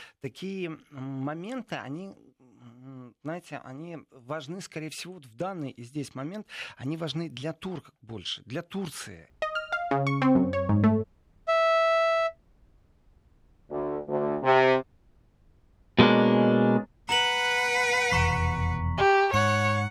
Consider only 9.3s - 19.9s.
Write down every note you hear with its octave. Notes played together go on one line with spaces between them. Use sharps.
D#5
F6
F5
C#3
C#6
C4
F#2
C#5
G#2
A3
E5
D2
D2
C3
B2 G#3 A#3 C#4 D4
B4 F#5 A#5 F#7
F1 E2 B2 A#5 C#6 B6
G4
G#2 C#5 F#5 C#7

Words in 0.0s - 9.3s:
Такие моменты, они, знаете, они важны, скорее всего, в данный и здесь момент, они важны для турок больше, для Турции.